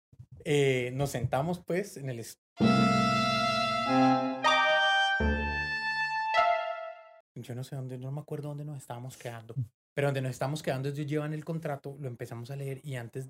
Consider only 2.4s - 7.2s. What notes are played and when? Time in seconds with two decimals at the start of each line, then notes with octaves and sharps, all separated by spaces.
2.60 C2 A2 A#3 E5 F5
3.87 C3 C4 G#5
4.44 D#5 G5 A#5 D6
5.20 D2 A5
6.34 E5 F5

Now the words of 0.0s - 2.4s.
eh, nos sentamos pues en el,